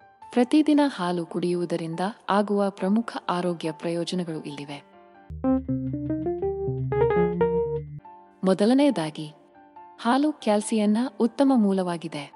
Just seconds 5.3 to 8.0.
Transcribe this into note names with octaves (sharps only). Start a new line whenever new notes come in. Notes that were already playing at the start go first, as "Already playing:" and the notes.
Already playing: D#2
D2 C4
C3 C4
D2 D4
D#4
F3
F4
D2 G4
C3
D2 G#4
A#4
G#4
F3
D2 A#4
D3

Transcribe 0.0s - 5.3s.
ಪ್ರತಿದಿನ ಹಾಲು ಕುಡಿಯುವುದರಿಂದ ಆಗುವ ಪ್ರಮುಖ ಆರೋಗ್ಯ ಪ್ರಯೋಜನಗಳು ಇಲ್ಲಿವೆ.